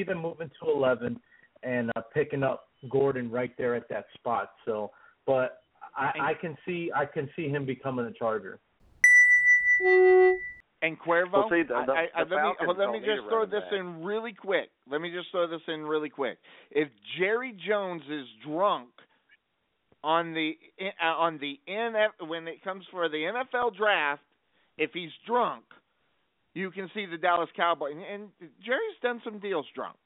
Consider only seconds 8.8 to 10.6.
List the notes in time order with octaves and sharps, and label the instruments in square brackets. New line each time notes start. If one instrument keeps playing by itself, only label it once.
[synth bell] B6
[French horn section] F#4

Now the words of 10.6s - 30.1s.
And Cuervo, Well, see, the- the- I, I, the let me well, let me just throw this back. in really quick. Let me just throw this in really quick. If Jerry Jones is drunk on the uh, on the NF when it comes for the NFL draft, if he's drunk, you can see the Dallas Cowboys. And, and Jerry's done some deals drunk.